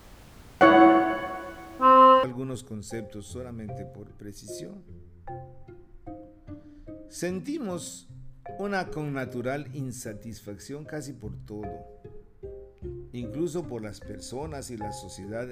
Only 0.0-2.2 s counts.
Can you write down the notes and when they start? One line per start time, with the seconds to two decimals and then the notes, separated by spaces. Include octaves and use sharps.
0.61 E4 C#5 F#5
1.82 C4